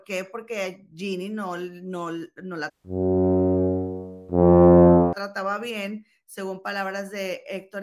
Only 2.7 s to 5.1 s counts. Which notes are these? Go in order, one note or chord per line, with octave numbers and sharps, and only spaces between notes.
F#2
F2